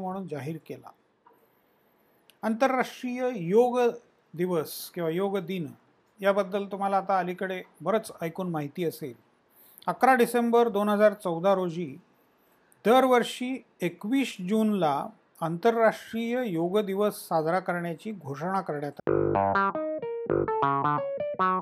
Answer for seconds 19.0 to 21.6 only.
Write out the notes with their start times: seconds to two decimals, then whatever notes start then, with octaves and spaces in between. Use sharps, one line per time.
19.07 G1
19.35 G2
19.55 G3
19.75 D#4
20.02 A#4
20.30 G1
20.48 A4
20.62 C#3
20.84 D3
20.98 C#5
21.20 D5
21.39 F#3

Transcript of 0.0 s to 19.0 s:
म्हणून जाहीर केला. आंतरराष्ट्रीय योग दिवस किंवा योग दिन याबद्दल तुम्हाला आता अलीकडे बरंच ऐकून माहिती असेल. अकरा डिसेंबर दोन हजार चौदा रोजी दरवर्षी एकवीस जूनला आंतरराष्ट्रीय योग दिवस साजरा करण्याची घोषणा करण्यात